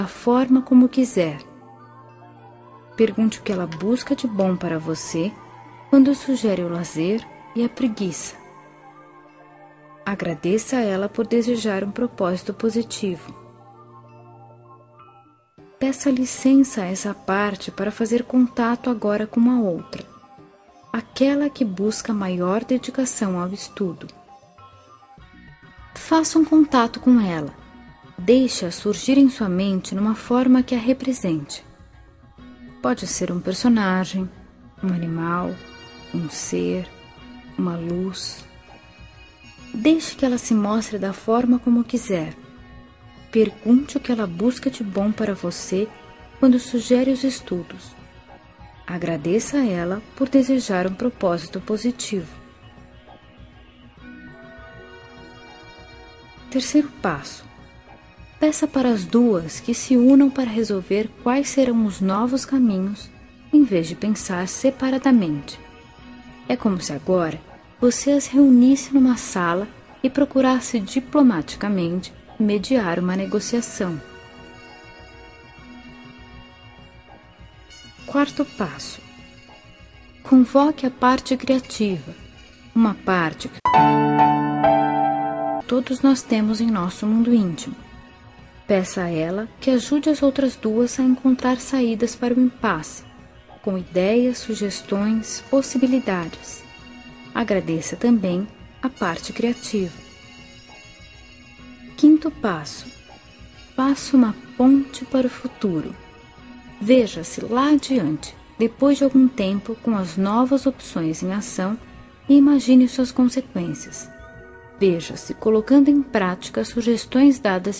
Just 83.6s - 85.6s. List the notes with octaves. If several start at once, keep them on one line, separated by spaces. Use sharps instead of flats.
B5
D3 A3 F#5 A5
F#5 A5
E5 G5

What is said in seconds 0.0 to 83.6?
forma como quiser. Pergunte o que ela busca de bom para você quando sugere o lazer e a preguiça. Agradeça a ela por desejar um propósito positivo. Peça licença a essa parte para fazer contato agora com uma outra, aquela que busca maior dedicação ao estudo. Faça um contato com ela. Deixe-a surgir em sua mente numa forma que a represente. Pode ser um personagem, um animal, um ser, uma luz. Deixe que ela se mostre da forma como quiser. Pergunte o que ela busca de bom para você quando sugere os estudos. Agradeça a ela por desejar um propósito positivo. Terceiro passo: peça para as duas que se unam para resolver quais serão os novos caminhos, em vez de pensar separadamente. É como se agora você as reunisse numa sala e procurasse diplomaticamente mediar uma negociação. Quarto passo: convoque a parte criativa, uma parte que